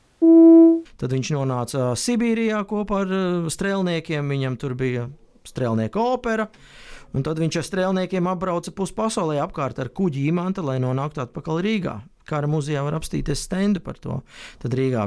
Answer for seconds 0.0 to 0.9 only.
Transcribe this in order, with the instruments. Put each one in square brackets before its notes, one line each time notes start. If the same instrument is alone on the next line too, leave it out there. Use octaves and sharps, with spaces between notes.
[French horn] E4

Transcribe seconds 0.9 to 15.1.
Tad viņš nonāca Sibīrijā kopā ar strēlniekiem. Viņam tur bija strēlnieka opera. Un tad viņš ar strēlniekiem apbrauca pusi pasaulē apkārt ar kuģi imanta, lai nonāktu atpakaļ Rīgā. Kara muzejā var apstīties stendu par to. Tad Rīgā